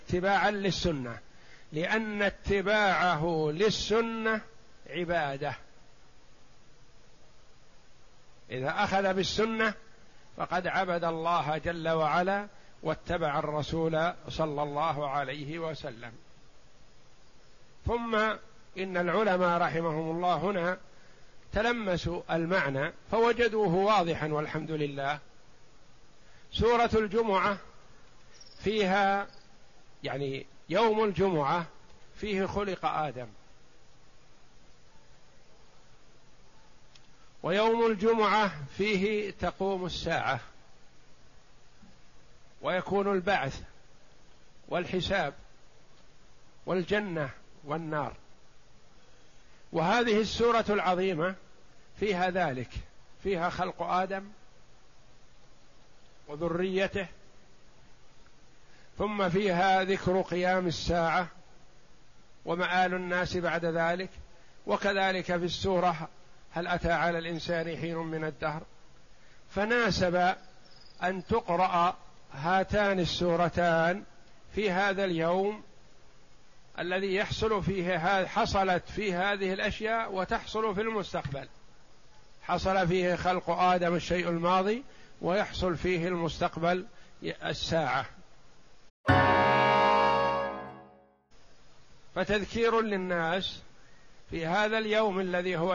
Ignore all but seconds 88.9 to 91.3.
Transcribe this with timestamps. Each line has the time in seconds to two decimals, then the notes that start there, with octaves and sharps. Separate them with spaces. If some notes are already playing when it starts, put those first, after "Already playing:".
89.08 C2 G#3 A#4 C#5 F#6 A6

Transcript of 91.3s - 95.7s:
فتذكير للناس في هذا اليوم الذي هو